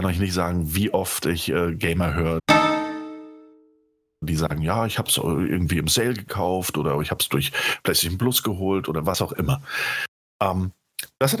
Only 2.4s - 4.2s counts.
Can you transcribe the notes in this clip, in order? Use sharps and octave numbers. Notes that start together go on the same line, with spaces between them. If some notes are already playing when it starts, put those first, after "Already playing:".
D#4 A4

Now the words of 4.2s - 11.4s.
die sagen, ja, ich habe es irgendwie im Sale gekauft oder ich habe es durch PlayStation Plus geholt oder was auch immer. Ähm, das hat